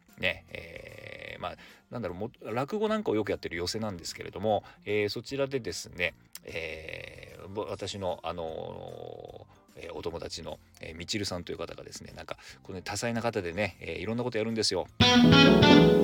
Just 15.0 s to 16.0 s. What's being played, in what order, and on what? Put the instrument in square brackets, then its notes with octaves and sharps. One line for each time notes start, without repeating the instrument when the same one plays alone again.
[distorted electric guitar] B3
[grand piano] E3 G#3
[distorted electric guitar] C#4
[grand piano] F#3 A3
[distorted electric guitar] D4
[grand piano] G#3 B3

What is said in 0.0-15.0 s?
ね、えー、まあなんだろうも落語なんかをよくやってる寄席なんですけれども、えー、そちらでですね、えー、私のあのえー、お友達の、えー、みちるさんという方がですね、なんか、この多彩な方でね、えー、いろんなことやるんですよ。